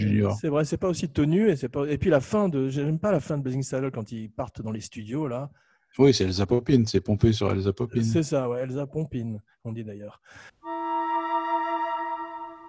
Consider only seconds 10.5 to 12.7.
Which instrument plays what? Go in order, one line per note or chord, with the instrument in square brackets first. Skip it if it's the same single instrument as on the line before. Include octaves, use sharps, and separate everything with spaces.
[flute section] E4 A#5 D6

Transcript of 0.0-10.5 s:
Jr. C'est vrai, c'est pas aussi tenu et c'est pas. Et puis la fin de, j'aime pas la fin de Blazing Saddles quand ils partent dans les studios là. Oui, c'est Elsa Poppin, c'est pompé sur Elsa Poppin. C'est ça, ouais, Elsa Pompine, on dit d'ailleurs.